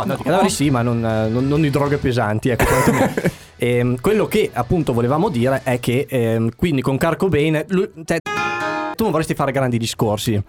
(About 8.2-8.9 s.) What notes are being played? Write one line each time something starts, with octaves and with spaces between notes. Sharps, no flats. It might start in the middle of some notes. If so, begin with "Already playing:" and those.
G#4
A#2 F4
G#3 D#4